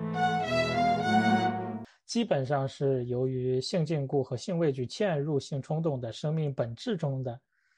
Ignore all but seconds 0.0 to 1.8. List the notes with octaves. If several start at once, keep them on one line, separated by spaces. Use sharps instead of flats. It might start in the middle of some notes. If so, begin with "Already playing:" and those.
Already playing: G#2 E3 A3
F#5
E2 B2 G#3 E5
F5
A2 F#3 A#3 F#5